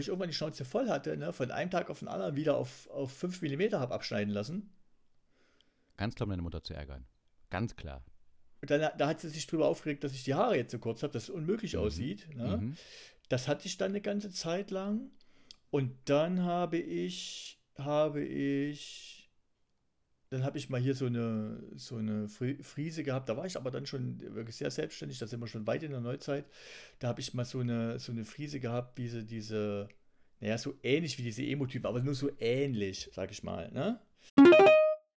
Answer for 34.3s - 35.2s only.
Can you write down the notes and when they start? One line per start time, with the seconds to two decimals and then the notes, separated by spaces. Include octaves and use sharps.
34.38 C#4
34.45 F4
34.52 D#5
34.59 G4
34.66 D#5